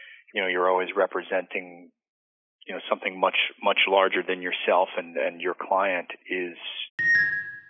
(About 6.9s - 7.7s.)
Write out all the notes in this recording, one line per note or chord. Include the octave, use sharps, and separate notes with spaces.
A#6
G#6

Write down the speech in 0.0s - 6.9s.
you know, you're always representing you know something much much larger than yourself and and your client is